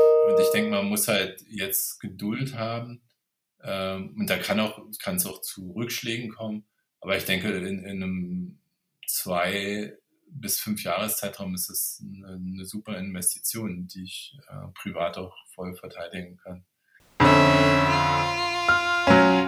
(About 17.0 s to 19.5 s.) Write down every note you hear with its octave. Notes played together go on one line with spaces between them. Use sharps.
F2 D3 C#4 E5
F4
F6
F#3 C#4